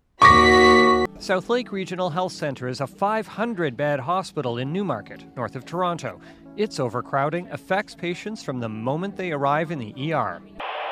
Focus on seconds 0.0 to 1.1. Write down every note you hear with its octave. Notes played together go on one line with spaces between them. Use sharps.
D#2 F#4 C#6 D6 A#6 B6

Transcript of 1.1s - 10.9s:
Southlake Regional Health Centre is a 500 bed hospital in Newmarket, north of Toronto. Its overcrowding affects patients from the moment they arrive in the ER.